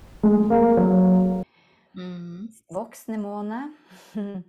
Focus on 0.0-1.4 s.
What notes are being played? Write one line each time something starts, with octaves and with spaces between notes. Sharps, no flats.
G#3
A#3
F#3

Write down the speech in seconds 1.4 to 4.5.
Mm. voksne måned,